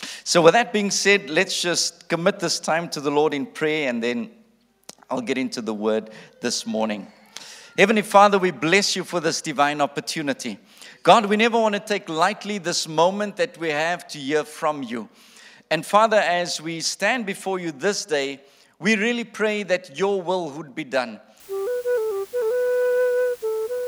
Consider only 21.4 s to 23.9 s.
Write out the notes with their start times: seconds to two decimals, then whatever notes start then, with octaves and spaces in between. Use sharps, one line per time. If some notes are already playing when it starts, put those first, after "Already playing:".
21.49 G4
21.67 B4
21.84 B4
21.97 A4
22.11 G4
22.33 B4
22.42 A4
22.51 B4
23.42 A4
23.69 B4